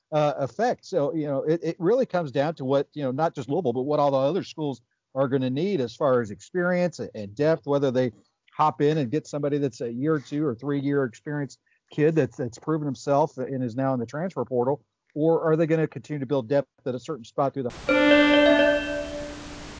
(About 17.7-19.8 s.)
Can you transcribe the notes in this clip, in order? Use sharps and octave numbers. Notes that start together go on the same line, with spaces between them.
D4 C5
D5
D5
E5
D5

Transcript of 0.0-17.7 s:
uh, effect. So you know, it, it really comes down to what you know, not just Louisville, but what all the other schools are going to need as far as experience and depth, whether they hop in and get somebody that's a year or two or three year experience kid that's that's proven himself and is now in the transfer portal, or are they going to continue to build depth at a certain spot through the